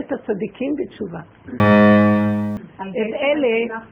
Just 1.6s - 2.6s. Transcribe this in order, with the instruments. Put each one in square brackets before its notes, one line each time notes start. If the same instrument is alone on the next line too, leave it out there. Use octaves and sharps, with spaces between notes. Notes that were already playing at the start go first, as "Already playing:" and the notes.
Already playing: [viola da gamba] G#2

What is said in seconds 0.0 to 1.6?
את הצדיקים בתשובה.